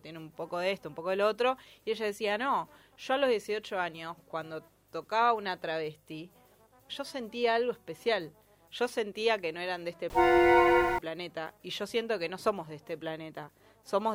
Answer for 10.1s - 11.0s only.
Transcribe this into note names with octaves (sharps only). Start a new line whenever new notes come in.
F4 B4 F#5 A#5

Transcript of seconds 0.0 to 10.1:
tiene un poco de esto, un poco del otro, y ella decía, no, yo a los 18 años, cuando tocaba una travesti, yo sentía algo especial. Yo sentía que no eran de este